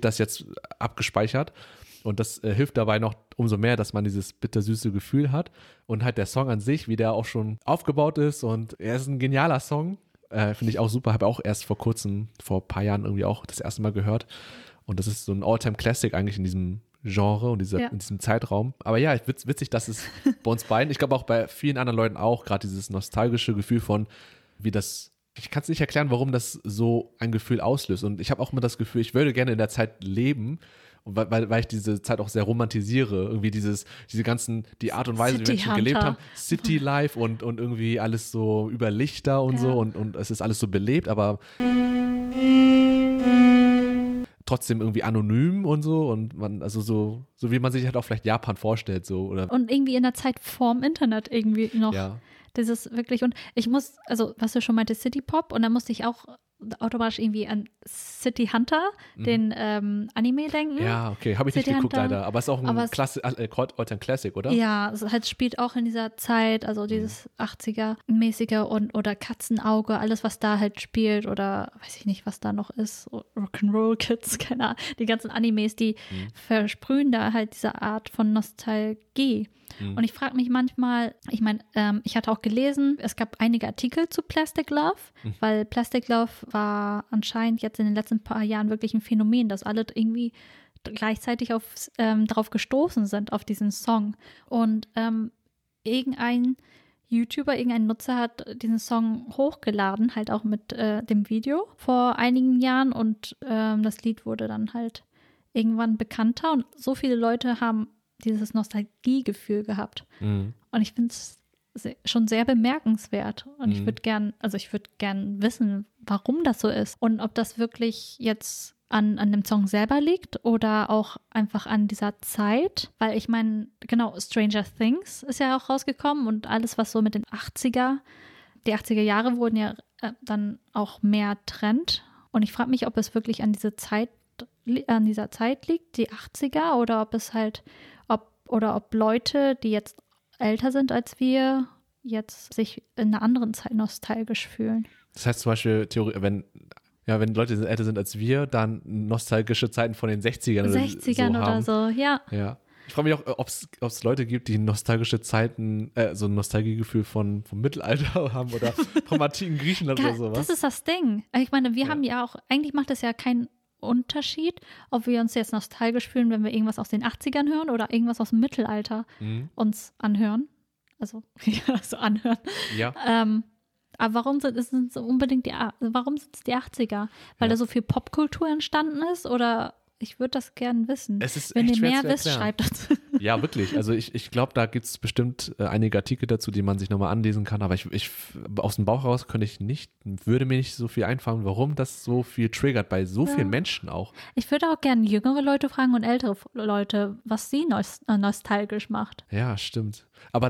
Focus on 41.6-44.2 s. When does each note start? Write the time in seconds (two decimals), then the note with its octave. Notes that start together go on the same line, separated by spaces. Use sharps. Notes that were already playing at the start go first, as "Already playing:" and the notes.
Already playing: B3
42.35 C4
43.21 B3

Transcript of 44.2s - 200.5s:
trotzdem irgendwie anonym und so und man, also so, so wie man sich halt auch vielleicht Japan vorstellt, so, oder, Und irgendwie in der Zeit vorm Internet irgendwie noch. ja. Das ist wirklich, und ich muss, also was du schon meinte, City Pop, und da musste ich auch automatisch irgendwie an City Hunter, den ähm, Anime denken. Mhm. Ja, okay, habe ich nicht City geguckt Hunter. leider, aber es ist auch ein Klassi äh, ein Classic, oder? Ja, es halt spielt auch in dieser Zeit, also dieses 80er-mäßige und oder Katzenauge, alles, was da halt spielt oder weiß ich nicht, was da noch ist, Rock'n'Roll Kids, keine Ahnung, die ganzen Animes, die versprühen da halt diese Art von Nostalgie. Und ich frage mich manchmal, ich meine, ähm, ich hatte auch gelesen, es gab einige Artikel zu Plastic Love, weil Plastic Love war anscheinend jetzt in den letzten paar Jahren wirklich ein Phänomen, dass alle irgendwie gleichzeitig auf, ähm, darauf gestoßen sind, auf diesen Song. Und ähm, irgendein YouTuber, irgendein Nutzer hat diesen Song hochgeladen, halt auch mit äh, dem Video vor einigen Jahren und ähm, das Lied wurde dann halt irgendwann bekannter und so viele Leute haben dieses Nostalgiegefühl gehabt. Mhm. Und ich finde es schon sehr bemerkenswert. Und ich Mhm. würde gern, also ich würde gern wissen, warum das so ist. Und ob das wirklich jetzt an, an dem Song selber liegt oder auch einfach an dieser Zeit. Weil ich meine, genau, Stranger Things ist ja auch rausgekommen und alles, was so mit den 80er, die 80er Jahre wurden ja äh, dann auch mehr Trend. Und ich frage mich, ob es wirklich an diese Zeit an dieser Zeit liegt, die 80er, oder ob es halt, ob, oder ob Leute, die jetzt älter sind als wir, jetzt sich in einer anderen Zeit nostalgisch fühlen. Das heißt zum Beispiel, Theorie, wenn, ja, wenn Leute älter sind als wir, dann nostalgische Zeiten von den 60ern, 60ern oder oder so. haben. so, ja. Ja. Ich frage mich auch, ob es Leute gibt, die nostalgische Zeiten, äh, so ein Nostalgiegefühl von, vom Mittelalter haben oder vom antiken Griechenland oder sowas. Das ist das Ding. Ich meine, wir Ja. haben ja auch, eigentlich macht es ja keinen Unterschied, ob wir uns jetzt nostalgisch fühlen, wenn wir irgendwas aus den 80ern hören oder irgendwas aus dem Mittelalter Mhm. uns anhören. Also, ja, so anhören. Ja, Ähm, aber warum sind es unbedingt die, warum sind es die 80er? Weil Ja. da so viel Popkultur entstanden ist oder ich würde das gern wissen. Es ist Wenn ihr mehr wisst, schreibt dazu. ja, wirklich. Also ich, ich glaube, da gibt es bestimmt äh, einige Artikel dazu, die man sich nochmal anlesen kann. Aber ich, ich aus dem Bauch raus könnte ich nicht, würde mir nicht so viel einfallen, warum das so viel triggert bei so vielen Menschen auch. Ich würde auch gerne jüngere Leute fragen und ältere Leute, was sie äh, nostalgisch macht. Ja, stimmt. Aber